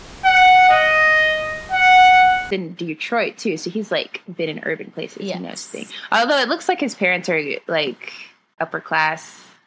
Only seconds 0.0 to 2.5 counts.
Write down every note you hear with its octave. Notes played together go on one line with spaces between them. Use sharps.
F#5
D#5
F#5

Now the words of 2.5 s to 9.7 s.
in Detroit too. So he's like been in urban places. He knows Yes. things. Although it looks like his parents are like upper class.